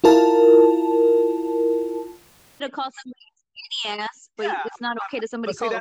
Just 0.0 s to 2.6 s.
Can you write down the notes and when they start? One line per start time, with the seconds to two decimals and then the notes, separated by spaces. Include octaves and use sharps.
0.04 E4 F4 A#4 A5